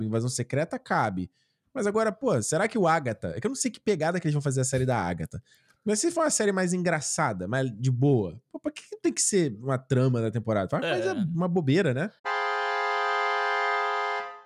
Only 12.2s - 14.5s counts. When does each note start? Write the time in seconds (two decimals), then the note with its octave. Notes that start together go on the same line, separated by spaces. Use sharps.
12.25 G#4 C5 F5 G5 A5 B5